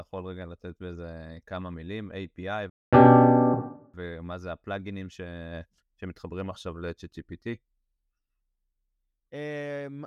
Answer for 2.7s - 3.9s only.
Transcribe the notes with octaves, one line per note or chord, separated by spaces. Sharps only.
B2 C#4 D4 G4